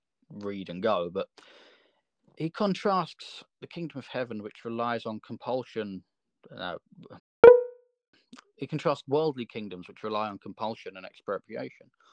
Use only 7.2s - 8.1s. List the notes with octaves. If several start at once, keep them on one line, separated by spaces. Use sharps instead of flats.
A#4 B4